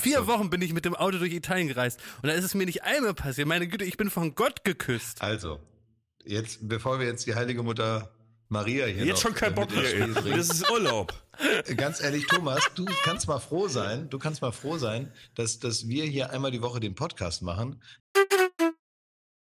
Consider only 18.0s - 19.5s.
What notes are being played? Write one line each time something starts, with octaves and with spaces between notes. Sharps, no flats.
G4
G4
F#4
E4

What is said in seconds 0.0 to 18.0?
vier Wochen bin ich mit dem Auto durch Italien gereist. Und da ist es mir nicht einmal passiert. Meine Güte, ich bin von Gott geküsst. also, jetzt, bevor wir jetzt die heilige Mutter Maria hier Jetzt noch schon kein Bock mehr. Das ist Urlaub. Ganz ehrlich, Thomas, du kannst mal froh sein, du kannst mal froh sein, dass, dass wir hier einmal die Woche den Podcast machen,